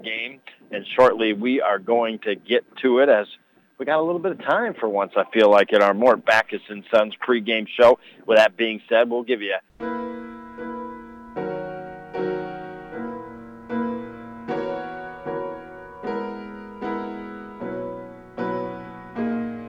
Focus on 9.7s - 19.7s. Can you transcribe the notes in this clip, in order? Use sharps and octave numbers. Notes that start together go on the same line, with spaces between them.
A#3 E4 B4
A#3 E4 B4
D#3 F#3 C#4 F#4 A#4
D#3 F#3 C#4 F#4 A#4
A#2 A#3 E4 B4
A#2 A#3 E4 B4
E3 B3 F#4 A#4 C#5
E3 B3 F#4 A#4 C#5
G#3 B3 E4 A#4
G#3 B3 E4 A#4
B2 F#3 C#4 E4 B4
B2 F#3 C#4 E4 B4
A#2 A#3 D#4 G#4